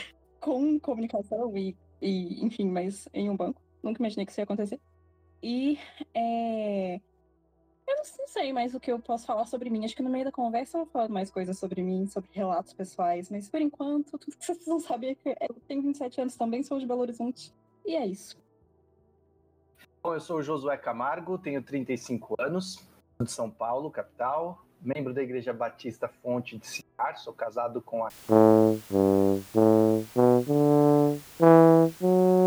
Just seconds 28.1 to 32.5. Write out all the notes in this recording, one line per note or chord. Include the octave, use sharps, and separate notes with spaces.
A2
G2
A2
B2
D3
E3
F#3